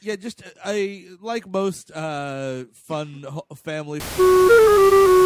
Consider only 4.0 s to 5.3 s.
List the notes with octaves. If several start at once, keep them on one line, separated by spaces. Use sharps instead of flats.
F#4
A#4
A4
G#4
G4
G4
F#4